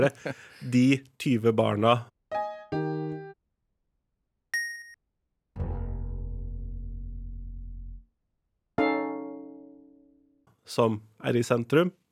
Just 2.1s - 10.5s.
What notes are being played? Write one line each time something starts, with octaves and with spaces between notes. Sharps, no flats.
D#5 G#5
D#3 G4
A#6
F1 D#2
C#4 D#4 A4 F5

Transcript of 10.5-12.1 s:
som er i sentrum,